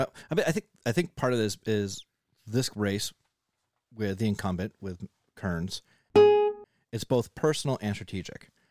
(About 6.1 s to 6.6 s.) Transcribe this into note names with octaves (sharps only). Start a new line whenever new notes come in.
G#4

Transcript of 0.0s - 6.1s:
Well, I mean, I think I think part of this is this race with the incumbent with Kearns.